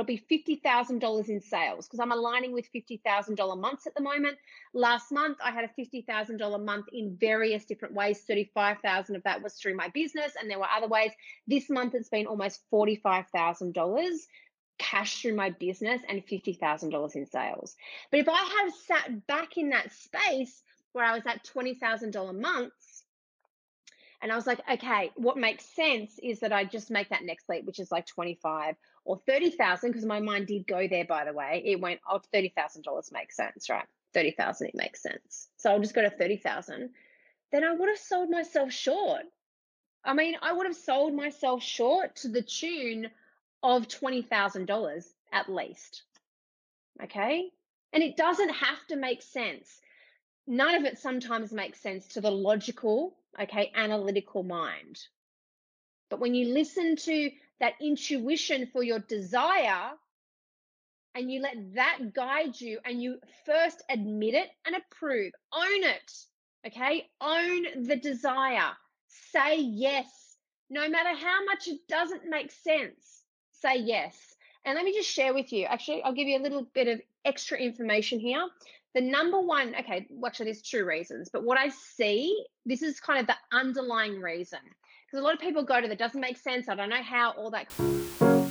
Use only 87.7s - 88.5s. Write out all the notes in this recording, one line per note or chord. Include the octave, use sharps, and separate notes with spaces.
C#2
C#3 F#3 A#3 C#4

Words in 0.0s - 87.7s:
be $50,000 in sales because I'm aligning with $50,000 months at the moment. Last month, I had a $50,000 month in various different ways. 35,000 of that was through my business and there were other ways. This month, it's been almost $45,000 cash through my business and $50,000 in sales. But if I have sat back in that space where I was at $20,000 months, and I was like, okay, what makes sense is that I just make that next leap, which is like 25 or 30,000, because my mind did go there, by the way. It went, oh, $30,000 makes sense, right? 30,000, it makes sense. So I'll just go to 30,000. Then I would have sold myself short. I mean, I would have sold myself short to the tune of $20,000 at least. Okay. And it doesn't have to make sense. None of it sometimes makes sense to the logical, okay, analytical mind. But when you listen to that intuition for your desire and you let that guide you and you first admit it and approve, own it, okay? Own the desire. Say yes, no matter how much it doesn't make sense. Say yes. And let me just share with you. Actually, I'll give you a little bit of extra information here. The number one, okay, well, actually, there's two reasons, but what I see, this is kind of the underlying reason. Because a lot of people go to that doesn't make sense, I don't know how, all that